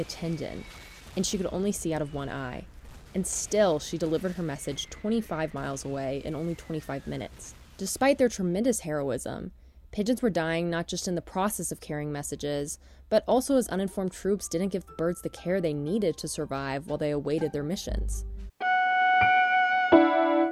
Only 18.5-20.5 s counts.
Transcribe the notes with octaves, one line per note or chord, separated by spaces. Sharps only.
F#5
D7
D4 E4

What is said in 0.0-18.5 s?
a tendon, and she could only see out of one eye. And still, she delivered her message 25 miles away in only 25 minutes. Despite their tremendous heroism, pigeons were dying not just in the process of carrying messages, but also as uninformed troops didn't give the birds the care they needed to survive while they awaited their missions.